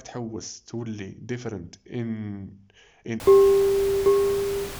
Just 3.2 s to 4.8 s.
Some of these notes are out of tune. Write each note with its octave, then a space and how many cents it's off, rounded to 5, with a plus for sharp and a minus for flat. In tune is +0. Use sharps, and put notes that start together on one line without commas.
G4 +10
G4 +30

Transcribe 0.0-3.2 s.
تحوس تولي different in in